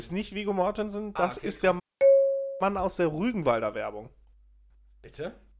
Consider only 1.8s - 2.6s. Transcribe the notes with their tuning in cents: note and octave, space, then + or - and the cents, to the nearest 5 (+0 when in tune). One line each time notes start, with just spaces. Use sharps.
C#5 -25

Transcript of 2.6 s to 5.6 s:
Mann aus der Rügenwalder Werbung. Bitte?